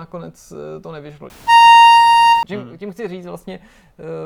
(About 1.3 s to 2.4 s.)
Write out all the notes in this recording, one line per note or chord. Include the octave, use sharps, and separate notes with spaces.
A#5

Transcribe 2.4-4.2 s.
Tím, tím chci říct vlastně eh,